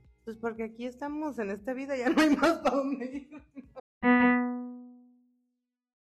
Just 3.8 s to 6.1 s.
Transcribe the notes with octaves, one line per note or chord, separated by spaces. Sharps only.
B3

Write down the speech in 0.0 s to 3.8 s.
Pues porque aquí estamos en esta vida, ya no hay más para dónde ir.